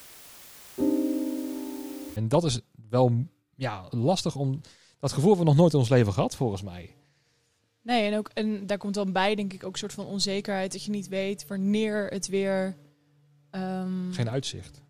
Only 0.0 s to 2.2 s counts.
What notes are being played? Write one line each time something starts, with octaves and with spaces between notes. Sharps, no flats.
C4 D4 D#4 G4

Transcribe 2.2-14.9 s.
En dat is wel ja, lastig om... Dat gevoel hebben we nog nooit in ons leven gehad, volgens mij. Nee, en, ook, en daar komt dan bij, denk ik, ook een soort van onzekerheid. Dat je niet weet wanneer het weer ehm, Geen uitzicht.